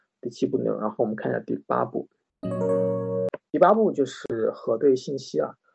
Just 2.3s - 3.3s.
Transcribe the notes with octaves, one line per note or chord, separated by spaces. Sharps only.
A#2 F#3 C#4 D#5
C#5
A#4
C#5